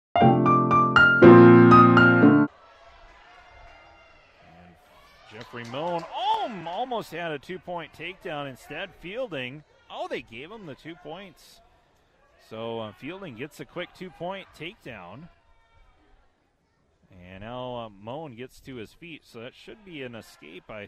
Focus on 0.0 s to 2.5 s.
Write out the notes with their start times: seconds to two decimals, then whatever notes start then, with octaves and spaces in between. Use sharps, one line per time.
0.16 F5
0.21 C3 F3 A3 D4 G5
0.46 D6
0.71 D6
0.96 F6
1.22 A#2 F3 C4
1.71 D#6
1.97 F6
2.22 D3 A3